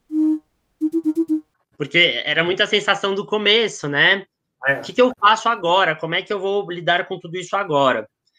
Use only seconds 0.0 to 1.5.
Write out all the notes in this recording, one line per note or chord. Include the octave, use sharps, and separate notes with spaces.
D#4
D#4
E4
D#4
E4
D#4